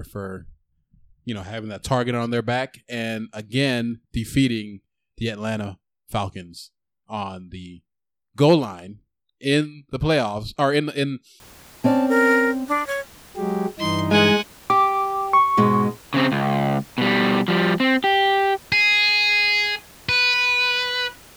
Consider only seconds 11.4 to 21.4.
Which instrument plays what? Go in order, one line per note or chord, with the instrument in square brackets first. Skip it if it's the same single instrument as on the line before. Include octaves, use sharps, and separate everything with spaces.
[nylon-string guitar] C4 C#4 D5 [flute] A5
[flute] A#4
D4
C#5
[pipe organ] F#3 G#3 G4
[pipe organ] G2 E3 D#4 [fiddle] C6
[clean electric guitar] G#3 [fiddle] F#5 G#5
[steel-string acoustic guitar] G4 [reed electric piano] D6
[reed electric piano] C#6
[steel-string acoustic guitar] G#2 B2 G#3
[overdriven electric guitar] C#3 C4
C#2
B2 G3
F3 G3
C4
G4
[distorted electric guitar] G#4
B4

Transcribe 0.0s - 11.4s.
for you know having that target on their back and again defeating the Atlanta Falcons on the goal line in the playoffs or in in